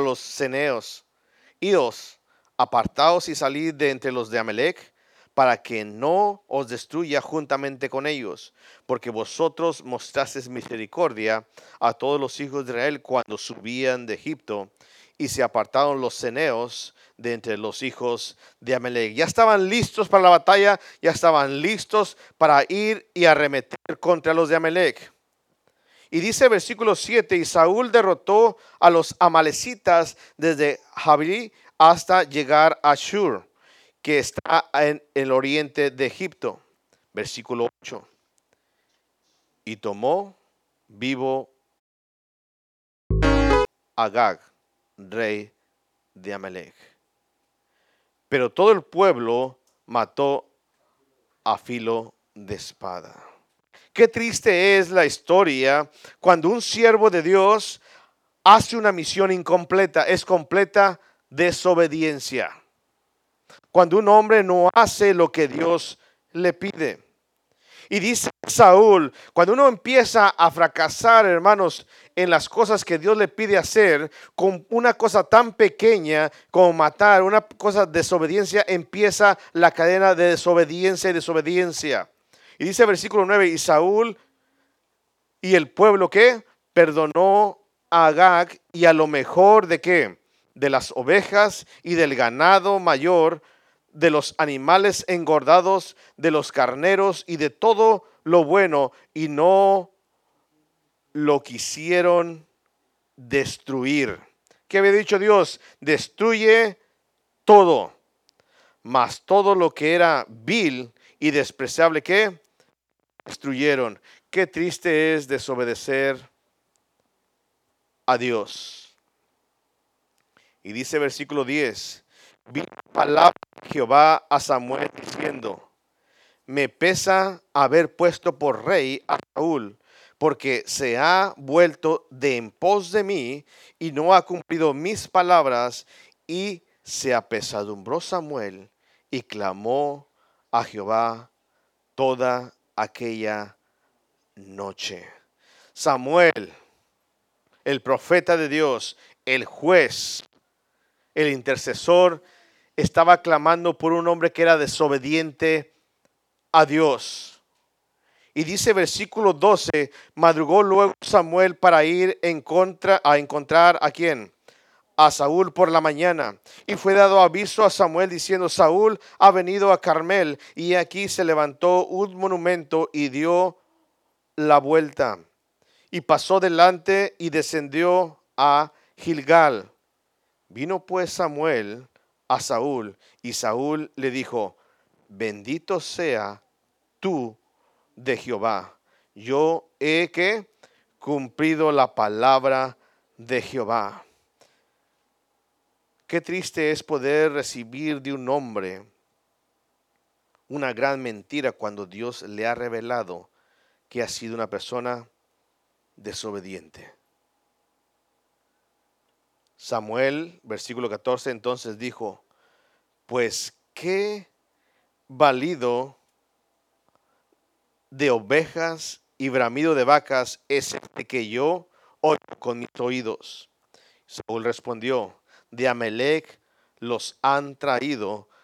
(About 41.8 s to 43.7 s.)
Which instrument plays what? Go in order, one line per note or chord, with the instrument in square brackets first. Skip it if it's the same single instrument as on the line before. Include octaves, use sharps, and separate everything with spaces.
[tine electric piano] G#1
[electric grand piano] D#3 C#4
G#4 B4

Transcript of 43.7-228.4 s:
Agag, rey de Amalek. Pero todo el pueblo mató a filo de espada. Qué triste es la historia cuando un siervo de Dios hace una misión incompleta, es completa desobediencia cuando un hombre no hace lo que Dios le pide. Y dice Saúl, cuando uno empieza a fracasar, hermanos, en las cosas que Dios le pide hacer, con una cosa tan pequeña como matar, una cosa de desobediencia, empieza la cadena de desobediencia y desobediencia. Y dice versículo 9, y Saúl y el pueblo que perdonó a Agag y a lo mejor de qué? De las ovejas y del ganado mayor de los animales engordados, de los carneros y de todo lo bueno, y no lo quisieron destruir. ¿Qué había dicho Dios? Destruye todo, mas todo lo que era vil y despreciable, ¿qué? Destruyeron. Qué triste es desobedecer a Dios. Y dice versículo 10, vi palabra de Jehová a Samuel diciendo, me pesa haber puesto por rey a Saúl, porque se ha vuelto de en pos de mí y no ha cumplido mis palabras. Y se apesadumbró Samuel y clamó a Jehová toda aquella noche. Samuel, el profeta de Dios, el juez, el intercesor, estaba clamando por un hombre que era desobediente a Dios. Y dice versículo 12, madrugó luego Samuel para ir en contra, a encontrar a quién? A Saúl por la mañana. Y fue dado aviso a Samuel diciendo, Saúl ha venido a Carmel. Y aquí se levantó un monumento y dio la vuelta. Y pasó delante y descendió a Gilgal. Vino pues Samuel a Saúl y Saúl le dijo, bendito sea tú de Jehová. Yo he que cumplido la palabra de Jehová. Qué triste es poder recibir de un hombre una gran mentira cuando Dios le ha revelado que ha sido una persona desobediente. Samuel, versículo 14, entonces dijo, pues qué valido de ovejas y bramido de vacas es este que yo oigo con mis oídos. Saúl respondió, de Amelec los han traído